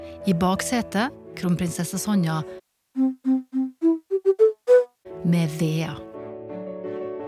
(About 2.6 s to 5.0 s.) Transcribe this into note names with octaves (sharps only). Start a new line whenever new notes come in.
C4
C4
C4
E4
G4
G4
A4
B4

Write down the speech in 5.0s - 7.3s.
med Vea.